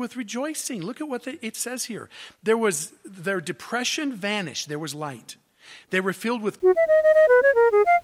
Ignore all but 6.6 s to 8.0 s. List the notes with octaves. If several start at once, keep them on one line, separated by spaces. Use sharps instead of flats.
F#4
E5
D#5
D#5
D#5
B4
C#5
A#4
G#4
F5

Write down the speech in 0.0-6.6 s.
with rejoicing. Look at what it says here. There was their depression vanished. There was light. They were filled with